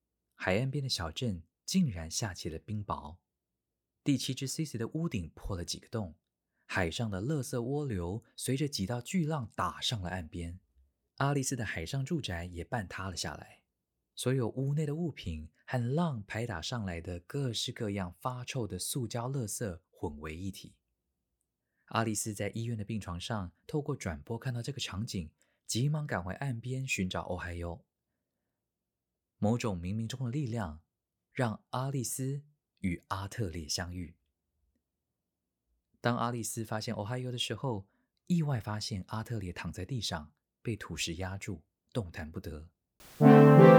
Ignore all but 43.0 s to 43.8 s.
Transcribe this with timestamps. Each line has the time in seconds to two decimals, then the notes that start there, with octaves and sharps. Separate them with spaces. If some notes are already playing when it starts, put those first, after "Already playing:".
43.20 D3 A3 C4
43.56 E3 A3 C4 G4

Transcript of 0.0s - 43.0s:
海岸边的小镇竟然下起了冰雹。第七只 CC 的屋顶破了几个洞，海上的垃圾涡流随着几道巨浪打上了岸边，阿丽丝的海上住宅也半塌了下来。所有屋内的物品和浪拍打上来的各式各样发臭的塑胶垃圾混为一体。阿丽丝在医院的病床上，透过转播看到这个场景，急忙赶回岸边寻找欧海优。某种冥冥中的力量，让阿丽丝与阿特烈相遇。当阿丽丝发现欧海优的时候，意外发现阿特烈躺在地上，被土石压住，动弹不得。